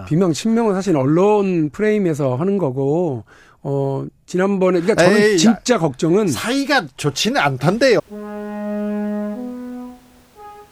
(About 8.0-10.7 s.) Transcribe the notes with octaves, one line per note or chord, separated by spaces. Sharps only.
G#3
B3
G#4